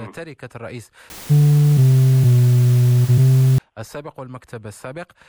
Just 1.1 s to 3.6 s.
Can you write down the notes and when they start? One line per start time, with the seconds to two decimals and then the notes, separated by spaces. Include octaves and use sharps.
1.29 D3
1.77 C3
2.23 B2
3.08 B2
3.18 C3